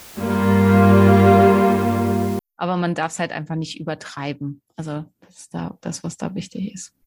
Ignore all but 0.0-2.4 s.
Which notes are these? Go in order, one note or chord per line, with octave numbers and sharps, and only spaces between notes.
G2 G3 A#3 F4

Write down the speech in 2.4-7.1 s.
aber man darf es halt einfach nicht übertreiben. Also das ist da das, was da wichtig ist.